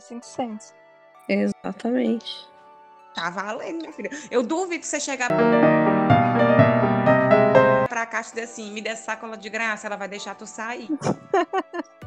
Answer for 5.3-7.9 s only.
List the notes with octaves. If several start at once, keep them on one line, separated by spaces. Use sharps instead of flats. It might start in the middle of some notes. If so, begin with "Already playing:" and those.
Already playing: D#3 F#3 E5
A#3
D5
D#3 D#5
G3
B2 F5
A#3 D5
D#5
B2 E5
G3
C3 D#5
G#3 E5
C3 C5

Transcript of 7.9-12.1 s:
pra cá e dizer assim, me dê essa sacola de graça, ela vai deixar tu sair.